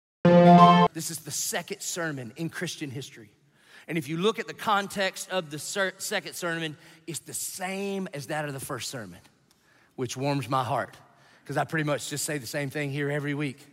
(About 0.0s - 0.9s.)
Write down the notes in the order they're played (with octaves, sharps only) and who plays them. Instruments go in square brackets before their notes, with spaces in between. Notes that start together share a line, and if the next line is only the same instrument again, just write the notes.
[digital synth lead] F3
[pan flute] F5
[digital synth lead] A4 [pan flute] C6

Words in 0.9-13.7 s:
This is the second sermon in Christian history. And if you look at the context of the second sermon, it's the same as that of the first sermon, which warms my heart because I pretty much just say the same thing here every week.